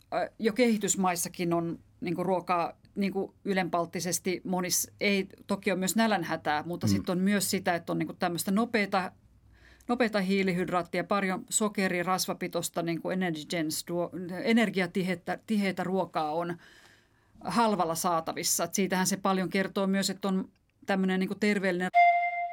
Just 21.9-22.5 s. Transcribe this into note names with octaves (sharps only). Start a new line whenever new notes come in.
F5